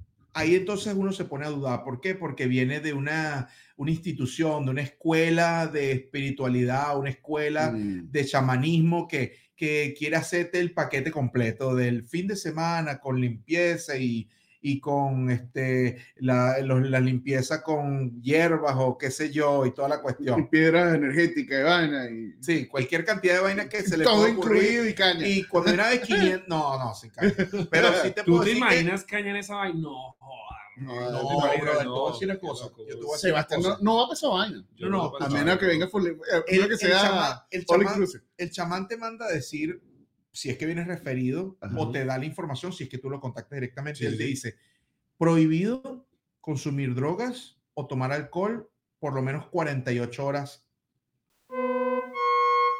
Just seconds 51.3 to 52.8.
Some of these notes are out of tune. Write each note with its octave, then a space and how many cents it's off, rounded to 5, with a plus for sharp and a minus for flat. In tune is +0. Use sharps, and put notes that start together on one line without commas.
B3 +0 C5 -40
B4 -35 C#6 -40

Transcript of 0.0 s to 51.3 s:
ahí entonces uno se pone a dudar. ¿Por qué? Porque viene de una, una institución, de una escuela de espiritualidad, una escuela Mm. de chamanismo que, que quiere hacerte el paquete completo del fin de semana con limpieza y, y con este, la, los- la limpieza con hierbas o qué sé yo y toda la Y cuestión. piedras energéticas y vaina y Sí, cualquier cantidad de vainas que se le todo incluido y caña. Y cuando era de 500, no, no, sin caña. Pero sí te ¿Tú puedo te decir que- imaginas caña en esa vaina? No. No, No, no, decir. Yo te voy a decir una Sebastián no, no va a pasar vaina. Yo No, no, A menos que venga full, eh, El, que sea el all chamán- el chamán te manda a decir si es que vienes referido Ajá. o te da la información si es que tú lo contactas directamente. Sí, y él te dice, prohibido consumir drogas o tomar alcohol por lo menos 48 horas